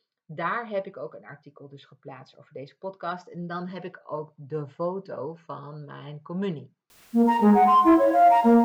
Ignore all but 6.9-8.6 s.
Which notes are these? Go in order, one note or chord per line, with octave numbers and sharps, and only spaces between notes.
A#3
A#5
G#3
F#5
C6
E4
C#5
F5
A#5
A#3